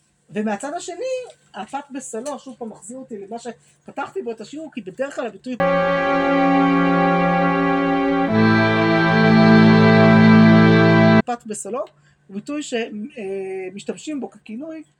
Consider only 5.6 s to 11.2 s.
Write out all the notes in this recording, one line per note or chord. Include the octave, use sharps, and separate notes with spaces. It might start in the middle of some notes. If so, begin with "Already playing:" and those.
Already playing: F3 C#4 G4
A2 E3 A3 E4 G4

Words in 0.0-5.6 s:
ומהצד השני, הפת בסלו, שוב פעם מחזיר אותי למה שפתחתי בו את השיעור, כי בדרך כלל הביטוי